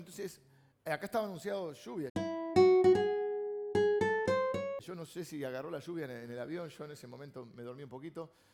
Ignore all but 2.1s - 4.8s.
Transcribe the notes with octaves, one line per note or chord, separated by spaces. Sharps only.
E4
F#4
F#4
G#4
G#4
A4
C5
C#5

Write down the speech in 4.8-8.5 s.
Yo no sé si agarró la lluvia en el, en el avión. Yo en ese momento me dormí un poquito.